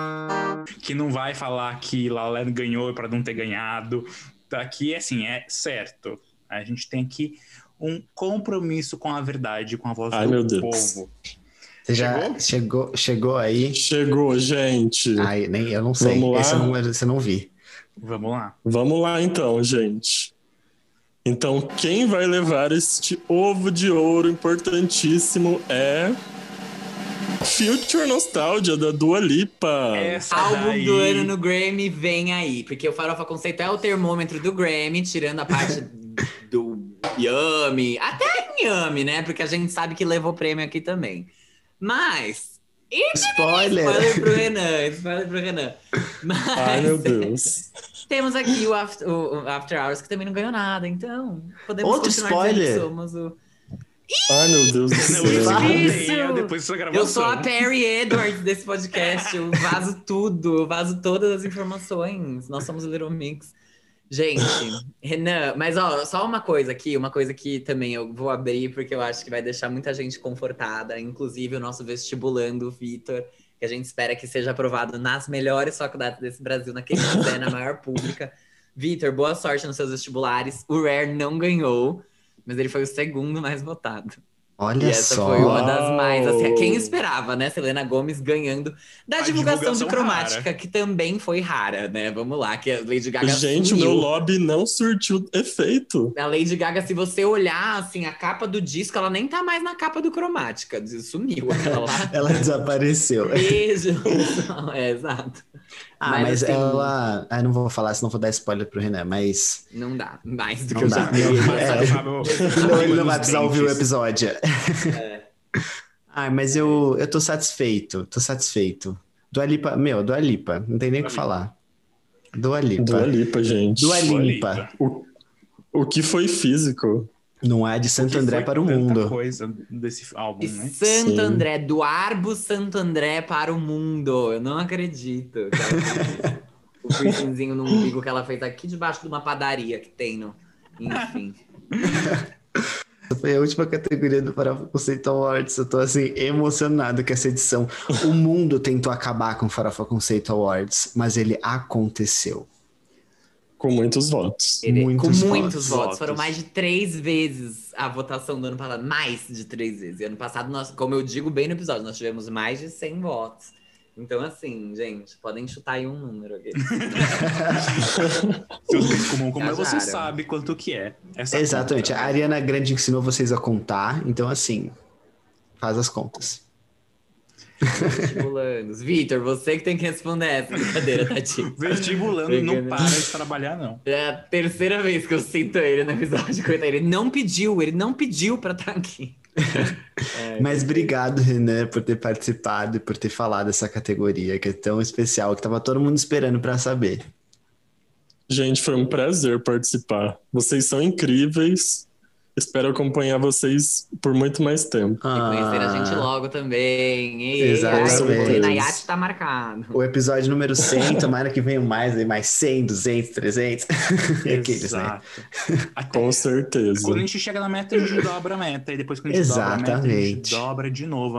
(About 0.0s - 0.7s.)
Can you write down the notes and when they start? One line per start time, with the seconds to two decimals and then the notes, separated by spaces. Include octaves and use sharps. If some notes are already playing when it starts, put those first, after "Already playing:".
Already playing: D#3
0.28 G3 A#3 G4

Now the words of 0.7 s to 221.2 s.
que não vai falar que Lalé ganhou para não ter ganhado. Aqui, assim, é certo. A gente tem aqui um compromisso com a verdade, com a voz Ai, do meu Deus. povo. Você já chegou, chegou aí? Chegou, gente. Ai, nem, eu não sei. Vamos lá? Esse eu não, esse eu não vi. Vamos lá. Vamos lá então, gente. Então, quem vai levar este ovo de ouro importantíssimo é Future Nostalgia da Dua Lipa. Essa Álbum daí- do ano no Grammy vem aí, porque o Farofa Conceito é o termômetro do Grammy, tirando a parte do Yami, até Yami, né? Porque a gente sabe que levou prêmio aqui também. Mas. Spoiler! Spoiler pro Renan, spoiler pro Renan. Mas Ai, meu Deus. temos aqui o After, o- After Hours, que também não ganhou nada, então podemos Outro spoiler. somos o. Ai, meu Deus do Eu céu. gravação. Eu sou a Perry Edwards desse podcast. Eu vazo tudo, eu vazo todas as informações. Nós somos o Little Mix. Gente, Renan, mas ó, só uma coisa aqui, uma coisa que também eu vou abrir, porque eu acho que vai deixar muita gente confortada, inclusive o nosso vestibulando, Vitor, que a gente espera que seja aprovado nas melhores faculdades desse Brasil, na que quiser, na maior pública. Vitor, boa sorte nos seus vestibulares. O Rare não ganhou, mas ele foi o segundo mais votado. Olha E essa só. foi uma das mais, assim, quem esperava, né? Selena Gomes ganhando da A divulgação, de divulgação cromática, rara. que também foi rara, né? Vamos lá, que a Lady Gaga Gente, o sumiu. meu lobby não surtiu efeito. A Lady Gaga, se você olhar, assim, a capa do disco, ela nem tá mais na capa do cromática, sumiu aquela lá. Ela desapareceu. Beijo. é, exato. Ah, mas, assim, ela. Ah, não vou falar, senão vou dar spoiler pro Renan, mas. Não dá, mais do que Não eu já dá. Mas, é. Não, ele não vai precisar ouvir o episódio. É. Ai, mas eu, eu tô satisfeito, tô satisfeito. Dua Lipa, meu, Dua Lipa, não tem nem o que falar. Dua Lipa. Dua Lipa, gente. Dua Dua Lipa. Lipa. O, o que foi físico? Não há de Santo André para o mundo. coisa desse álbum, De né? Santo Sim. André, do Arbo Santo André para o mundo. Eu não acredito. o piercingzinho no umbigo que ela fez aqui debaixo de uma padaria que tem no. Enfim. Essa foi a última categoria do Farofa Conceito Awards. Eu tô assim, emocionado com essa edição. O mundo tentou acabar com o Farofa Conceito Awards, mas ele aconteceu. Com muitos votos. Ele- Muitos com muitos votos. votos. Foram mais de três vezes a votação do ano passado. Mais de três vezes. E ano passado, nós, como eu digo bem no episódio, nós tivemos mais de 100 votos. Então, assim, gente, podem chutar aí um número aqui. Comum, como é, você sabe quanto que é. essa Exatamente. conta. A Ariana Grande ensinou vocês a contar, então assim, faz as contas. Vestibulandos. Vitor, você que tem que responder essa brincadeira, Tati. Vestibulando não para de trabalhar, não. É a terceira vez que eu cito ele no episódio. coitado. Ele não pediu, ele não pediu pra estar aqui. É, Mas obrigado, Renan, por ter participado e por ter falado dessa categoria que é tão especial, que tava todo mundo esperando pra saber. Gente, foi um prazer participar. Vocês são incríveis. Espero acompanhar vocês por muito mais tempo. E conhecer a gente logo também. Ei, Exatamente. ai, Nayati tá marcado. O episódio número 100, tomara que venham mais, aí, mais 100, 200, 300. E Aqueles, né? Exato. Com certeza. Quando a gente chega na meta, a gente dobra a meta. E depois, quando a gente dobra a meta, a gente Exatamente. dobra de novo